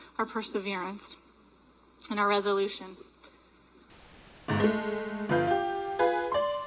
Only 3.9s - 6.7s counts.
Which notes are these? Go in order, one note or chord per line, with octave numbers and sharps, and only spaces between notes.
G1 G#2
G#3 A3
G1 F3 B4 F5 G6
F4 G4
F4 G#4 B4
D5 C6